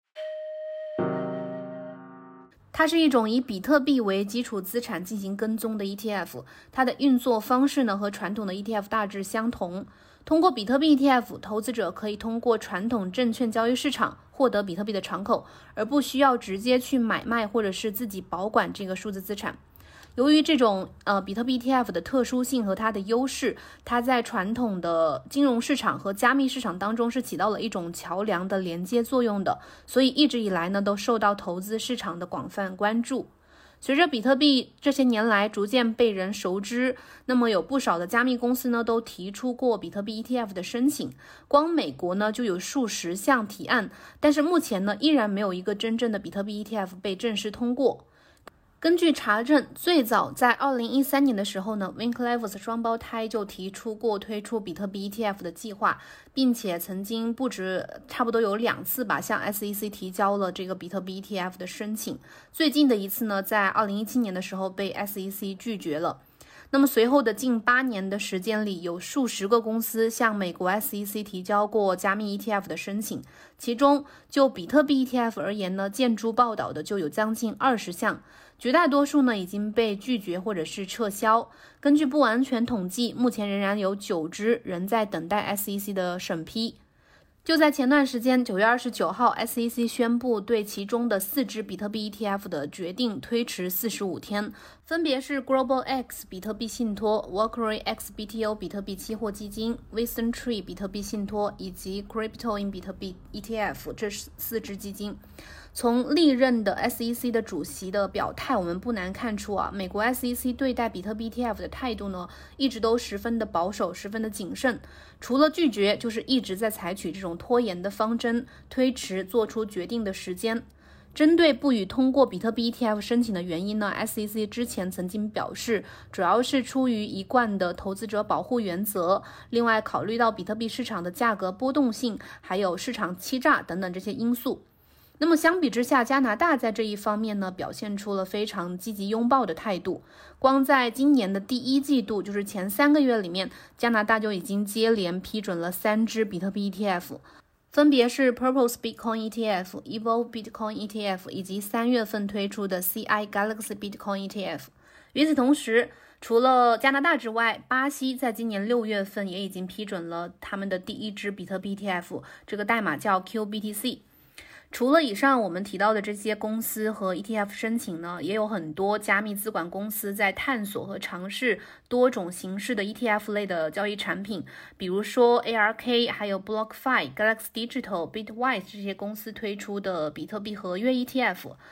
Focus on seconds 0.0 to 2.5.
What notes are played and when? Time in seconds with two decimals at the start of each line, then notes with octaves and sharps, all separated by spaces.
0.16 D#5
0.99 C3 D#3 F#3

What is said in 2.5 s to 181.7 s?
它是一种以比特币为基础资产进行跟踪的 ETF，它的运作方式呢和传统的 ETF 大致相同。通过比特币 ETF，投资者可以通过传统证券交易市场获得比特币的敞口，而不需要直接去买卖或者是自己保管这个数字资产。由于这种呃比特币 ETF 的特殊性和它的优势，它在传统的金融市场和加密市场当中是起到了一种桥梁的连接作用的，所以一直以来呢都受到投资市场的广泛关注。随着比特币这些年来逐渐被人熟知，那么有不少的加密公司呢都提出过比特币 ETF 的申请，光美国呢就有数十项提案，但是目前呢依然没有一个真正的比特币 ETF 被正式通过。根据查证，最早在二零一三年的时候呢，Winklevoss 双胞胎就提出过推出比特币 ETF 的计划，并且曾经不止差不多有两次吧，向 SEC 提交了这个比特币 ETF 的申请。最近的一次呢，在二零一七年的时候被 SEC 拒绝了。那么随后的近八年的时间里，有数十个公司向美国 SEC 提交过加密 ETF 的申请，其中就比特币 ETF 而言呢，见诸报道的就有将近二十项，绝大多数呢已经被拒绝或者是撤销。根据不完全统计，目前仍然有九只仍在等待 SEC 的审批。就在前段时间，九月二十九号，SEC 宣布对其中的四只比特币 ETF 的决定推迟四十五天，分别是 Global X 比特币信托、Valkyrie XBTO 比特币期货基金、Wisdom Tree 比特币信托以及 Crypto in 比特币 ETF 这四只基金。从历任的 SEC 的主席的表态，我们不难看出啊，美国 SEC 对待比特币 ETF 的态度呢，一直都十分的保守，十分的谨慎。除了拒绝，就是一直在采取这种拖延的方针，推迟做出决定的时间。针对不予通过比特币 ETF 申请的原因呢，SEC 之前曾经表示，主要是出于一贯的投资者保护原则，另外考虑到比特币市场的价格波动性，还有市场欺诈等等这些因素。那么相比之下，加拿大在这一方面呢，表现出了非常积极拥抱的态度。光在今年的第一季度，就是前三个月里面，加拿大就已经接连批准了三只比特币 ETF，分别是 Purpose Bitcoin ETF、Evo Bitcoin ETF 以及三月份推出的 CI Galaxy Bitcoin ETF。与此同时，除了加拿大之外，巴西在今年六月份也已经批准了他们的第一支比特币 ETF，这个代码叫 QBTC。除了以上我们提到的这些公司和 ETF 申请呢，也有很多加密资管公司在探索和尝试多种形式的 ETF 类的交易产品，比如说 ARK，还有 BlockFi、Galaxy Digital、Bitwise 这些公司推出的比特币合约 ETF，